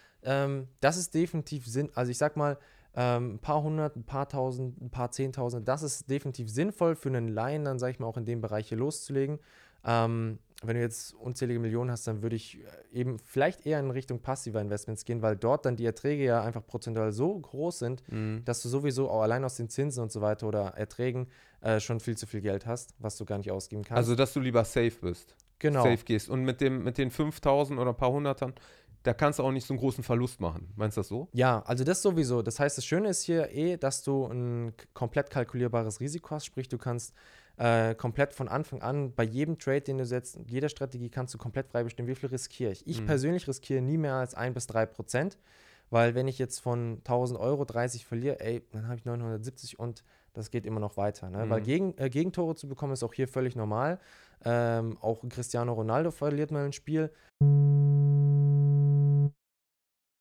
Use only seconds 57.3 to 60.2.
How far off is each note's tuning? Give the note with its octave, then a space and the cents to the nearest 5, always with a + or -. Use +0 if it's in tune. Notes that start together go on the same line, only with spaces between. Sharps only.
D3 -45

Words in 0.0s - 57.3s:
ähm, das ist definitiv Sinn. Also ich sag mal, ähm, ein paar hundert, ein paar tausend, ein paar zehntausend, das ist definitiv sinnvoll für einen Laien, dann sage ich mal auch in dem Bereich hier loszulegen. Ähm, wenn du jetzt unzählige Millionen hast, dann würde ich äh, eben vielleicht eher in Richtung passiver Investments gehen, weil dort dann die Erträge ja einfach prozentual so groß sind, mhm. dass du sowieso auch allein aus den Zinsen und so weiter oder Erträgen äh, schon viel zu viel Geld hast, was du gar nicht ausgeben kannst. Also, dass du lieber safe bist. Genau. Safe gehst. Und mit, dem, mit den 5000 oder ein paar Hundertern, da kannst du auch nicht so einen großen Verlust machen. Meinst du das so? Ja, also das sowieso. Das heißt, das Schöne ist hier eh, dass du ein komplett kalkulierbares Risiko hast, sprich, du kannst äh, komplett von Anfang an bei jedem Trade, den du setzt, jeder Strategie kannst du komplett frei bestimmen, wie viel riskiere ich. Ich mhm. persönlich riskiere nie mehr als 1 bis 3 Prozent, weil wenn ich jetzt von 1000 Euro 30 verliere, ey, dann habe ich 970 und das geht immer noch weiter. Ne? Mhm. Weil gegen, äh, Gegentore zu bekommen ist auch hier völlig normal. Ähm, auch Cristiano Ronaldo verliert mal ein Spiel.